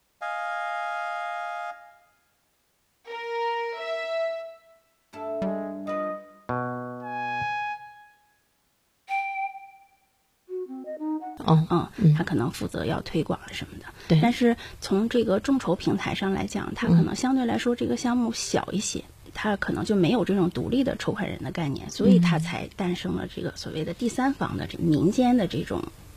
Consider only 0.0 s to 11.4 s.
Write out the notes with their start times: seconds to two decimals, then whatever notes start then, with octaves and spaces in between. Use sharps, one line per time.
0.21 D#5 F5 G#5
3.09 A#4
3.81 E5
5.13 G2 E4 A4
5.42 G3 G#3
5.87 F3 B4 D#5
6.49 B2
7.03 G#5
9.09 G5
10.49 F#4
10.68 C4
10.85 D#5
10.99 D#4
11.21 F#5